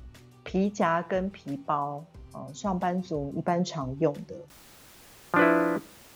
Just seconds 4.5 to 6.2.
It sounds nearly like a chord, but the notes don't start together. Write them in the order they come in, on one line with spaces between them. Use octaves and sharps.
F3 D4 B4 E4